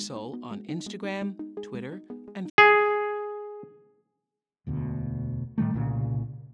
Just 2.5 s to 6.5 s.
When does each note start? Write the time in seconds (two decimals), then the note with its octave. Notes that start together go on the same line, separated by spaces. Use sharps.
2.58 G#4
4.67 E1 D2 B2
5.58 A2 D#3 G3 A3
5.74 C2 A#2 C#3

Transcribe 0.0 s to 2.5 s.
Soul on Instagram, Twitter, and